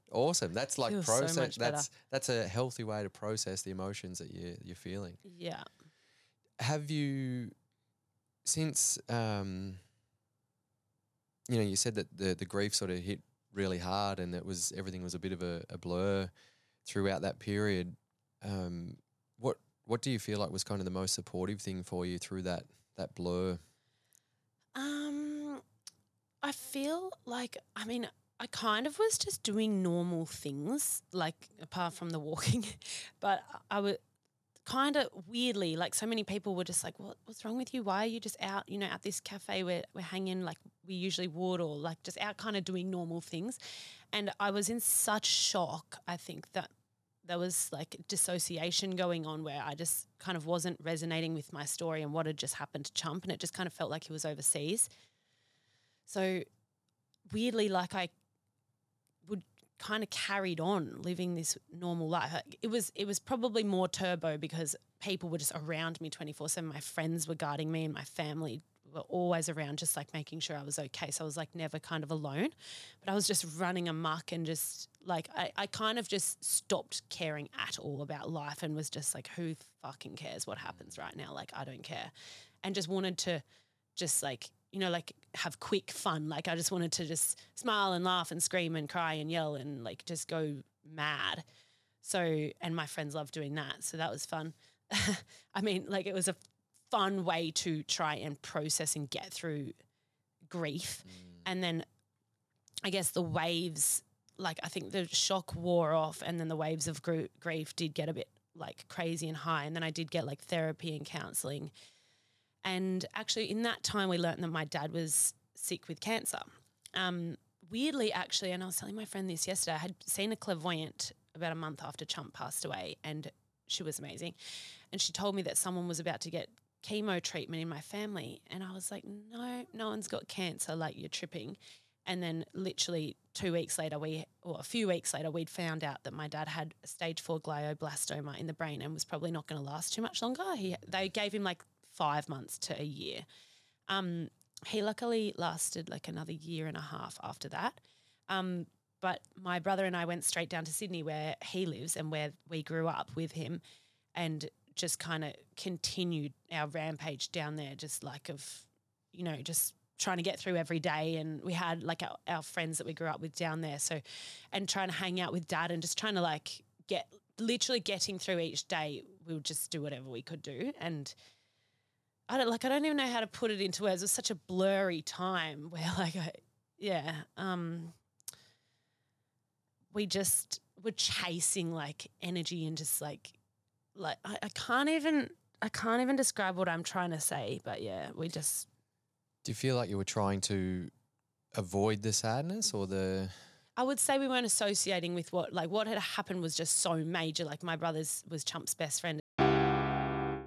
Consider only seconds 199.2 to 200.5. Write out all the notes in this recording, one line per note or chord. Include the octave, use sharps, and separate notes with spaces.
C#2 E4 G4 F#5